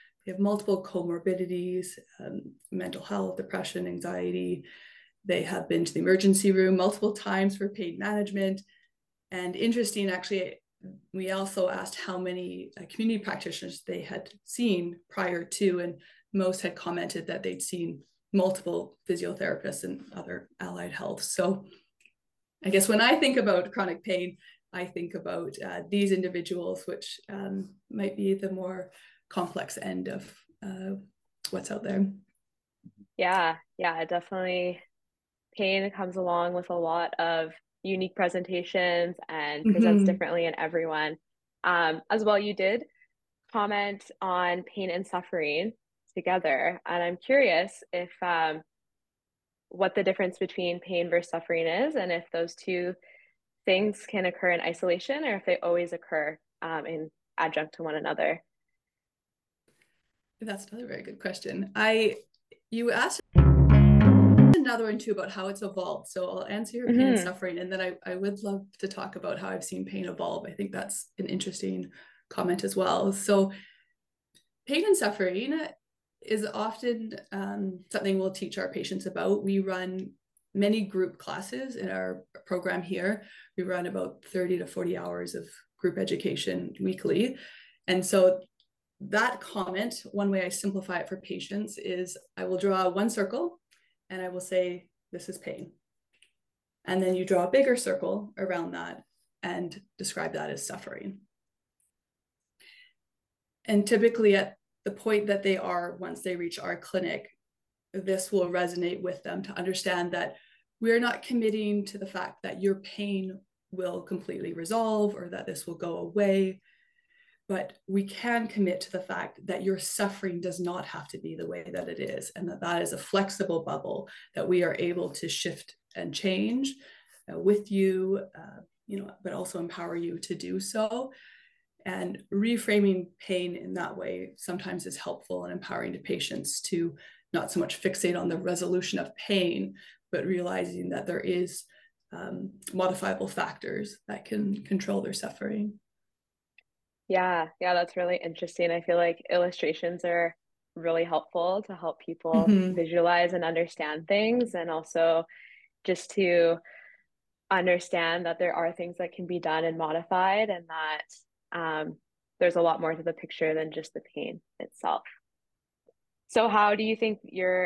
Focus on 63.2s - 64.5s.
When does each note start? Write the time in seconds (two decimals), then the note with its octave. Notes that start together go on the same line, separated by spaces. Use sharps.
63.35 C#2 C3 F3
63.69 C#2 C#3 G#3
64.04 G#2 G3 C4
64.37 C#3 G#3 C4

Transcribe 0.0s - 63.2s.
They have multiple comorbidities, um, mental health, depression, anxiety. They have been to the emergency room multiple times for pain management. And interesting, actually, we also asked how many uh, community practitioners they had seen prior to, and most had commented that they'd seen multiple physiotherapists and other allied health. So I guess when I think about chronic pain, I think about uh, these individuals, which um, might be the more complex end of uh, what's out there. Yeah, yeah, definitely. Pain comes along with a lot of unique presentations and mm-hmm. presents differently in everyone. Um, as well, you did comment on pain and suffering together, and I'm curious if um, what the difference between pain versus suffering is, and if those two things can occur in isolation or if they always occur um, in adjunct to one another. That's another very good question. I you asked